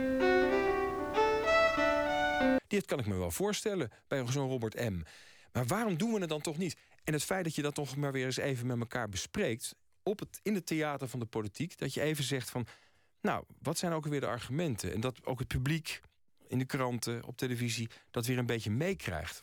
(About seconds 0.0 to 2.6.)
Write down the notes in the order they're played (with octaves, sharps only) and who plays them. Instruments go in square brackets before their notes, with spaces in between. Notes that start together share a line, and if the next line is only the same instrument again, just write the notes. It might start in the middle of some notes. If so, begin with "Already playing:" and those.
Already playing: [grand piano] C4
[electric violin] F#4
[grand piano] D4
[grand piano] E4 [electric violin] G4
[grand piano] F#4
D4
[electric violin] A4
E5
[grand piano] D4 [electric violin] E5
[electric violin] F#5
[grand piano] C4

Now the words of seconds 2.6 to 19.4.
Dit kan ik me wel voorstellen bij zo'n Robert M. Maar waarom doen we het dan toch niet? En het feit dat je dat toch maar weer eens even met elkaar bespreekt. op het, in het theater van de politiek. dat je even zegt van. Nou, wat zijn ook weer de argumenten? En dat ook het publiek in de kranten, op televisie, dat weer een beetje meekrijgt.